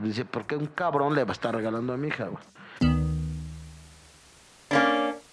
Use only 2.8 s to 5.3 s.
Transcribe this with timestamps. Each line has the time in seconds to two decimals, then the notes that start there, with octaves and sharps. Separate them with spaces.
2.81 D2 D#3 B3
4.71 A#3 C#4 D4